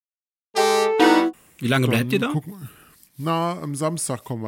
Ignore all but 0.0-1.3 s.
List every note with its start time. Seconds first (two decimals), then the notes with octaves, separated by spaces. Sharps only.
0.56 G#3 G4 A4
0.99 G3 B3 D#4 E4 F#4